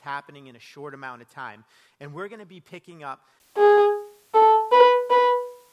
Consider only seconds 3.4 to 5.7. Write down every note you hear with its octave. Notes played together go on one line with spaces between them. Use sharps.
G#4
A4
B4
B4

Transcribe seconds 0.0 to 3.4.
happening in a short amount of time. And we're going to be picking up